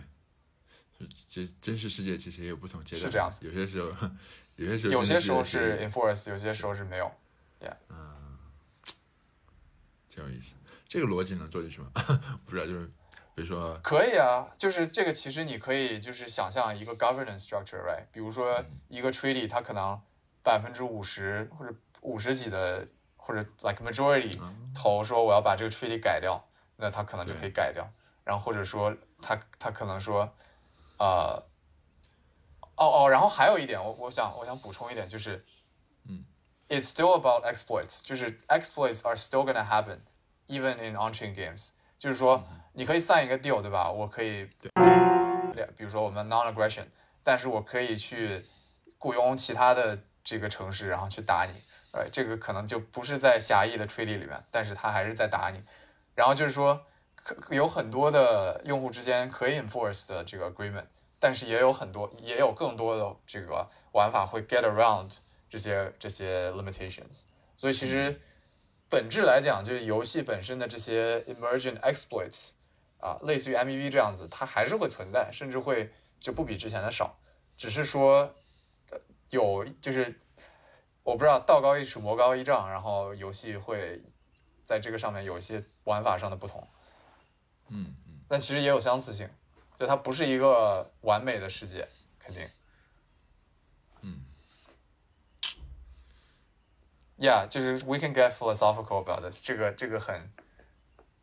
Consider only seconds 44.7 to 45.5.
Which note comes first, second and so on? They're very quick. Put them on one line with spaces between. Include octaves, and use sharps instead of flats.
F#3 F3 F4 F#4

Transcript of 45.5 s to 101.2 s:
比如说我们 non-aggression，但是我可以去雇佣其他的这个城市，然后去打你，呃，这个可能就不是在狭义的 treaty 里面，但是他还是在打你。然后就是说，可有很多的用户之间可以 enforce 的这个 agreement，但是也有很多，也有更多的这个玩法会 get around 这些这些 limitations。所以其实 本质来讲，就是游戏本身的这些 emergent exploits 啊，类似于 MEV 这样子，它还是会存在，甚至会就不比之前的少，只是说有就是我不知道道高一尺魔高一丈，然后游戏会在这个上面有一些玩法上的不同，嗯嗯，但其实也有相似性，就它不是一个完美的世界，肯定。嗯。Yeah，就是 we can get philosophical about this，这个这个很